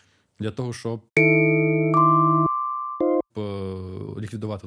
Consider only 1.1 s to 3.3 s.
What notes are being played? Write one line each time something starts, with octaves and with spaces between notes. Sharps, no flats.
D#3 E4 A4 C#7 D7
C6 D6
D#4 F4 C5